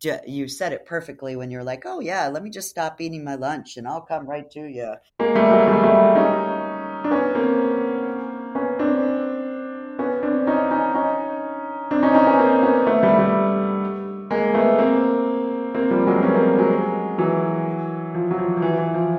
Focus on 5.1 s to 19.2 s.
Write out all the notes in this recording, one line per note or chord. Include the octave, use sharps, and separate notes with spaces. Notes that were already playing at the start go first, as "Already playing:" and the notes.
G#3 A#3
G3 A3
F#3 G#3
G3 A3
G3 A3
C#4 D#4
D4
B3 C#4
A#3 C4
B3 C#4
C4 D4
B3 C#4
C4 D4
C#4 D#4
C#4 D#4
C#4 D#4
C4 D4
C#4 D#4
C#4 D#4
B3 C#4
A#3 C4
B3 C#4
A3 B3
G3 A3
G3 A3
G#3 A#3
A3 B3
A#3 C4
A#3 C4
F3 G3
F#3 G#3
B3 C#4
A#3 C4
F#3 G#3
E3 F#3
F3
F#3
F3
F3
E3
E3
F3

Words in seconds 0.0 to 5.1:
You said it perfectly when you're like, "Oh yeah, let me just stop eating my lunch and I'll come right to you."